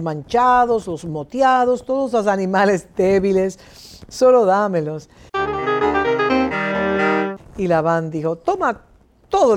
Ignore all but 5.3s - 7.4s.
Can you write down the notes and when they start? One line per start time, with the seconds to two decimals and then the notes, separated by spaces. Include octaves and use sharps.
5.35 D2 G4
5.45 G#4
5.51 G4
5.57 C3 D#3
5.65 G#4
5.80 D2 G#4
5.92 G4
6.04 C3 D#3 A#4
6.17 G#4
6.28 D#2 C4
6.51 D#3 G3
6.74 D#2
6.98 D#3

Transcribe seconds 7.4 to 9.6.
y Labán dijo toma todo